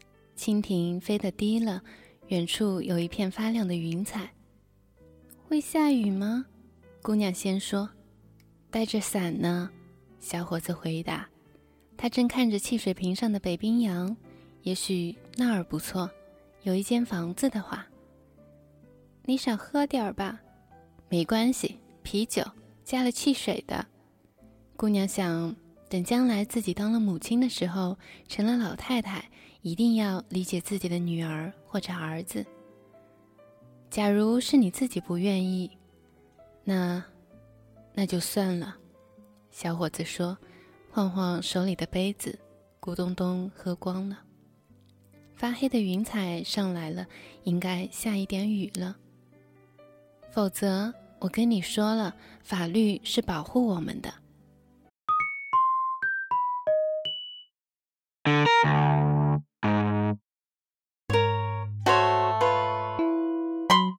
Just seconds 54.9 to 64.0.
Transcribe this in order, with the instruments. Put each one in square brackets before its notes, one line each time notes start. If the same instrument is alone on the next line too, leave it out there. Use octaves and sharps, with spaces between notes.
[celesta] D#6
C#7
C6
G6
B5
D#5
F#7
[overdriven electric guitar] D3
A#4
D2
G#2
[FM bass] G#2 [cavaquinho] A#4 C#5
[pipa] A3 [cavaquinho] F#4 C5 C#5
[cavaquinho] F4 B4 C#5
[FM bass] E4
[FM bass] F#3 [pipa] B5 C6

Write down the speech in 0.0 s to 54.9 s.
蜻蜓飞得低了，远处有一片发亮的云彩。会下雨吗？姑娘先说。带着伞呢，小伙子回答。他正看着汽水瓶上的北冰洋，也许那儿不错，有一间房子的话。你少喝点儿吧，没关系，啤酒加了汽水的。姑娘想，等将来自己当了母亲的时候，成了老太太，一定要理解自己的女儿或者儿子。假如是你自己不愿意，那，那就算了。小伙子说，晃晃手里的杯子，咕咚咚喝光了。发黑的云彩上来了，应该下一点雨了。否则，我跟你说了，法律是保护我们的。